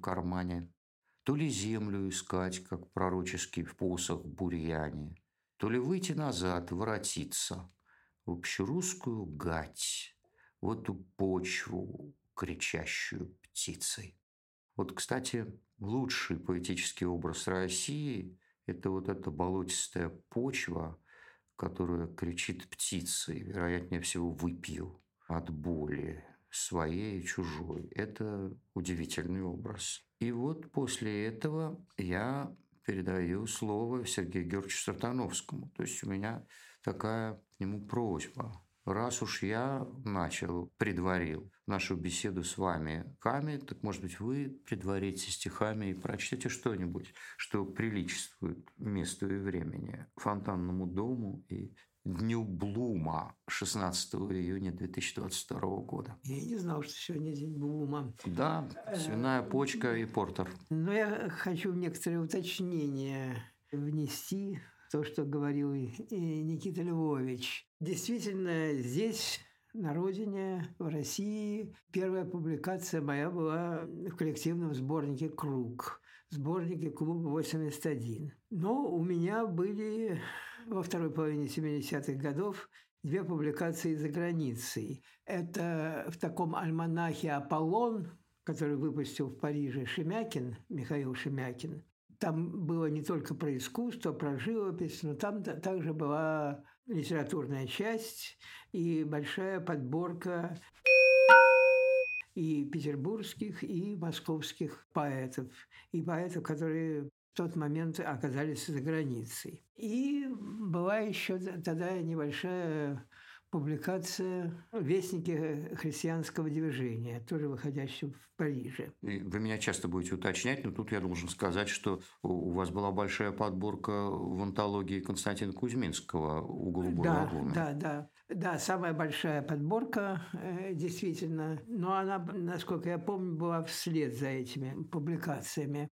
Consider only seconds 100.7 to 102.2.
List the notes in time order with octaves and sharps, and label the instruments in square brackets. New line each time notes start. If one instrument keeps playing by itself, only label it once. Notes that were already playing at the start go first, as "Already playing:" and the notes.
[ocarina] C5 [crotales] D#7
[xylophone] A#5 F6 F#6